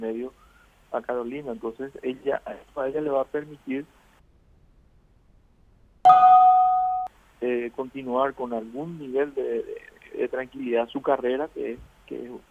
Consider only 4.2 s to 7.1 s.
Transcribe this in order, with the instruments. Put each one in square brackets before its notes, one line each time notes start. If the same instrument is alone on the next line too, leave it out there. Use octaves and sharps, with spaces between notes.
[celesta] F#5 D#6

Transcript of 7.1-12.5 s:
eh, continuar con algún nivel de, tranquilidad su carrera, que es, que,